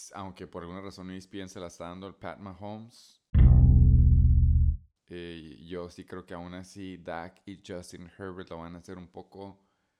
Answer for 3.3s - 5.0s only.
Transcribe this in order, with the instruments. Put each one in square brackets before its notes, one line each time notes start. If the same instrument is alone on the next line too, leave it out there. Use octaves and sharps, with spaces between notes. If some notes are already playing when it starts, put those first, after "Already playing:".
[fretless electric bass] D#1 B1